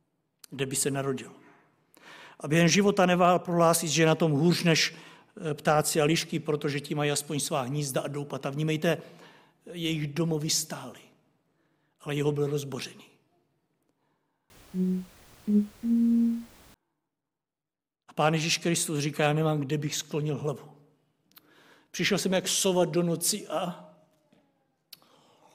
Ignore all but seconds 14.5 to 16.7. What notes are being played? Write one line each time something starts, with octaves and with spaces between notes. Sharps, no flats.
F#3
G#3
A#3